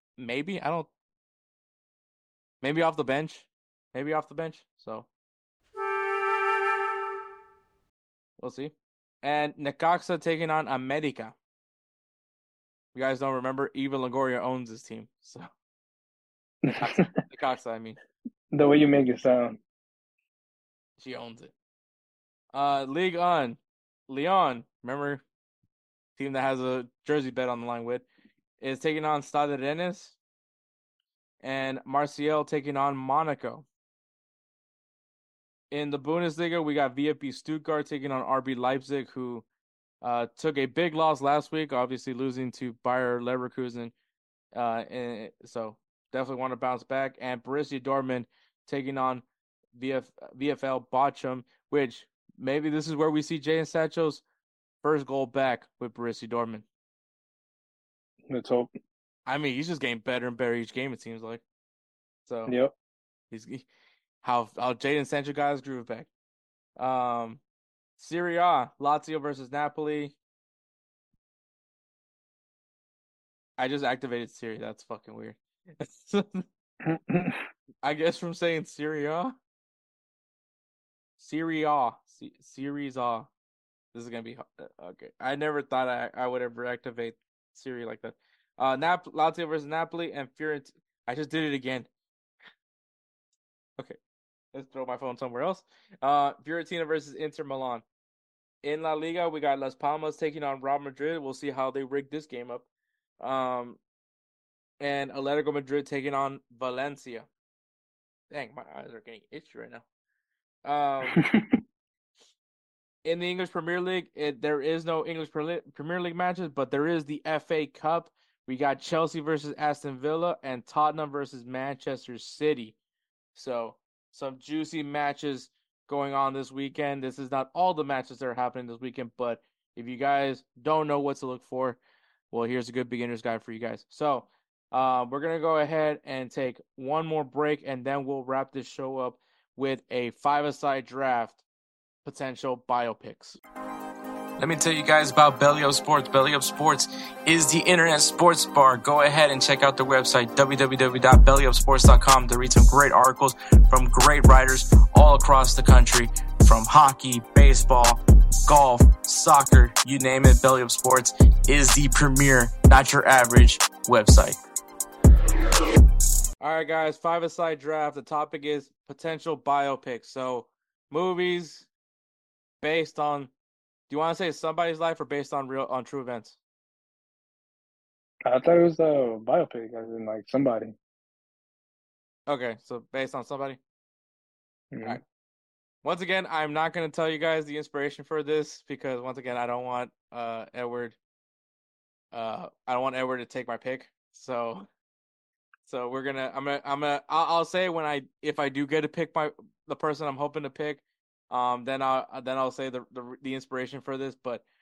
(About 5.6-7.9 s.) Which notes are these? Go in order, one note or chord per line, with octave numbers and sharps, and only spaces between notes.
G4 A4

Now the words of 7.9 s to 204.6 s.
we'll see. And Necaxa taking on America. you guys don't remember, Eva Longoria owns this team. So Necaxa, Cox, I mean, the way you make it sound. she owns it. Uh, League on Lyon, remember, team that has a jersey bet on the line with, is taking on Stade Rennes, and Marseille taking on Monaco. In the Bundesliga, we got VfB Stuttgart taking on RB Leipzig, who uh, took a big loss last week, obviously losing to Bayer Leverkusen. Uh, and so definitely want to bounce back. And Borussia Dortmund taking on VF, VFL Bochum, which maybe this is where we see Jadon Sancho's first goal back with Borussia Dortmund. Let's hope. I mean, he's just getting better and better each game. It seems like. So Yep. he's how how Jadon Sancho got his groove back. Um, Serie A, Lazio versus Napoli. I just activated Siri. That's fucking weird. I guess from saying Syria, Syria, Serie A, Series A. This is gonna be uh, okay. I never thought I I would ever activate Siri like that. Uh, Nap Lazio versus Napoli and Fiorentina. I just did it again. Okay, let's throw my phone somewhere else. Uh, Fiorentina versus Inter Milan. In La Liga, we got Las Palmas taking on Real Madrid. We'll see how they rig this game up. Um, and Atletico Madrid taking on Valencia. Dang, my eyes are getting itchy right now. Um, in the English Premier League, it, there is no English Premier League matches, but there is the FA Cup. We got Chelsea versus Aston Villa and Tottenham versus Manchester City. So, some juicy matches going on this weekend. This is not all the matches that are happening this weekend, but if you guys don't know what to look for, well, here's a good beginner's guide for you guys. So, uh, we're to go ahead and take one more break, and then we'll wrap this show up with a five a side draft potential biopics. Let me tell you guys about Belly Up Sports. Belly Up Sports is the internet sports bar. Go ahead and check out their website, www.bellyupsports.com, to read some great articles from great writers all across the country from hockey, baseball, golf, soccer, you name it. Belly Up Sports is the premier, not your average website. All right, guys, five aside draft. The topic is potential biopics. So, movies based on. Do you want to say somebody's life or based on real on true events? I thought it was a biopic, as in like somebody. Okay, so based on somebody. Mhm. Alright. Once again, I'm not going to tell you guys the inspiration for this because once again, I don't want uh Edward. Uh, I don't want Edward to take my pick. So, so we're gonna. I'm gonna. I'm gonna. I'll, I'll say when I if I do get to pick my the person I'm hoping to pick, um, then I'll then I'll say the the, the inspiration for this. But